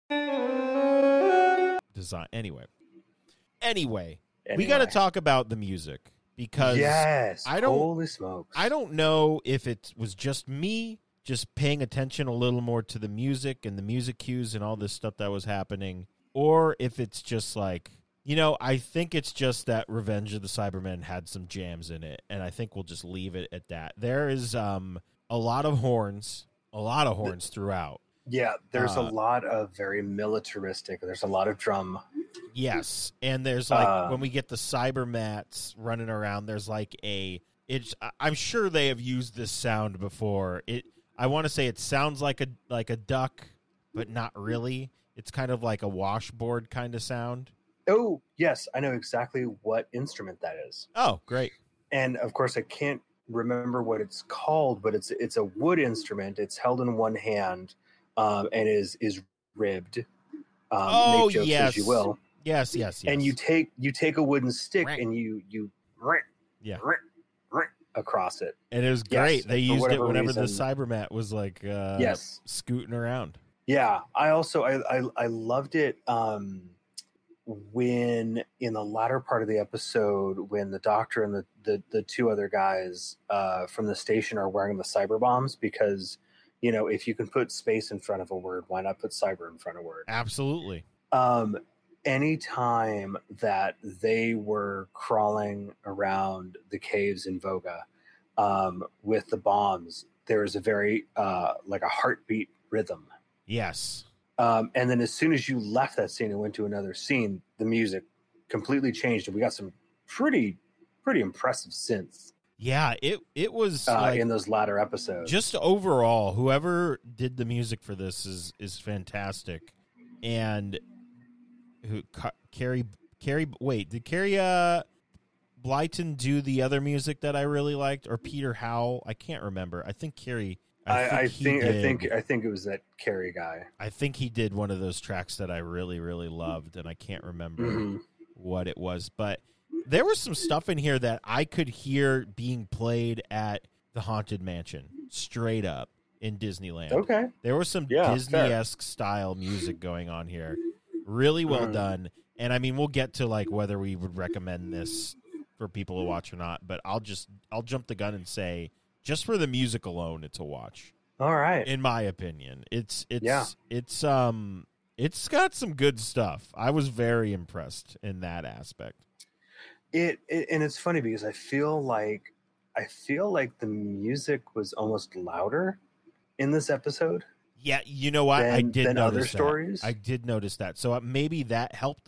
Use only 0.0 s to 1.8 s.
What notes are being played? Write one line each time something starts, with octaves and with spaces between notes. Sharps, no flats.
D4
C#4
B3
C4
C#4
C#4
G4
F#4
F#4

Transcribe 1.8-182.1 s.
design. Anyway, anyway, we got to talk about the music because yes, I don't- Holy smokes! I don't know if it was just me just paying attention a little more to the music and the music cues and all this stuff that was happening, or if it's just like you know, I think it's just that Revenge of the Cybermen had some jams in it, and I think we'll just leave it at that. There is um a lot of horns, a lot of horns throughout. Yeah, there's Uh, a lot of very militaristic. There's a lot of drum. Yes, and there's like Uh, when we get the cybermats running around, there's like a it's. I'm sure they have used this sound before. It. I want to say it sounds like a like a duck, but not really. It's kind of like a washboard kind of sound. Oh, yes, I know exactly what instrument that is. Oh, great! And of course, I can't remember what it's called, but it's it's a wood instrument. It's held in one hand um, and is is ribbed. Um, Oh, make jokes yes. as you will. Yes, yes, yes. And you take you take a wooden stick Right. and you you Yeah. Across it. and it was Yes, great. they used it whenever the cybermat was like uh, Yes. scooting around. Yeah, I also I I, I loved it um, when in the latter part of the episode when the doctor and the the, the two other guys uh, from the station are wearing the cyber bombs because you know if you can put space in front of a word, why not put cyber in front of a word? Absolutely. Um, anytime that they were crawling around the caves in Voga um, with the bombs, there was a very uh, like a heartbeat rhythm. Yes. Um, and then as soon as you left that scene and went to another scene, the music completely changed, and we got some pretty pretty impressive synths Yeah. It it was uh, like, in those latter episodes. just overall, whoever did the music for this is is fantastic, and who Ca- Carey Carey wait did Carey uh, Blyton do the other music that I really liked or Peter Howell I can't remember I think Carey I, I think I did- think I think it was that Carey guy. I think he did one of those tracks that I really really loved and I can't remember Mhm. what it was but there was some stuff in here that I could hear being played at the Haunted Mansion, straight up in Disneyland. Okay. There was some Yeah, Disney esque style music going on here. Really well Mhm. done. And I mean, we'll get to like whether we would recommend this for people to watch or not, but I'll just I'll jump the gun and say just for the music alone, it's a watch. All right. In my opinion, it's it's Yeah. it's um it's got some good stuff. I was very impressed in that aspect. It, it and it's funny because I feel like I feel like the music was almost louder in this episode. Yeah, you know what? I did than notice other that. stories? I did notice that. So uh, maybe that helped